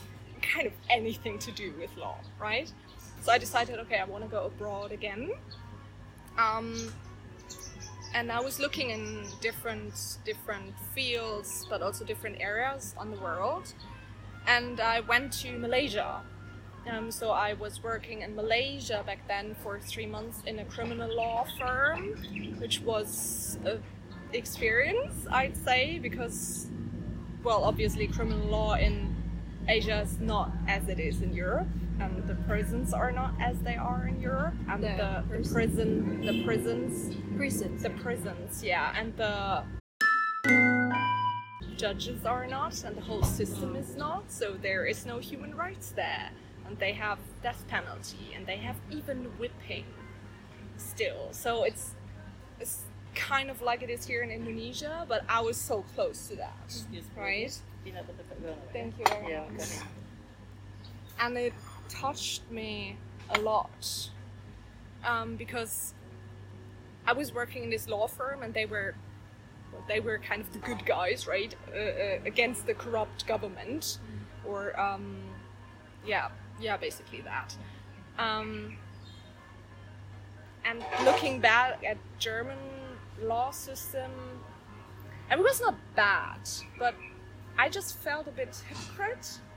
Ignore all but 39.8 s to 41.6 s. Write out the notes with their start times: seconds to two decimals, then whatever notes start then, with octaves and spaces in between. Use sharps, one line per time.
40.01 E6 A6
40.44 A2 B3 C#4 F#6 B6 C7
40.91 B5 G6 D7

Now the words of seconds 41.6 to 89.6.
judges are not, and the whole system is not. So there is no human rights there, and they have death penalty, and they have even whipping still. So it's it's kind of like it is here in Indonesia, but I was so close to that, Excuse me. right? Peanut butter girl. Thank you very Yeah, much. go ahead. and it touched me a lot um, because I was working in this law firm and they were well, they were kind of the good guys, right, uh, uh, against the corrupt government, or um, yeah, yeah, basically that. Um, and looking back at German law system, and it was not bad, but I just felt a bit hypocrite.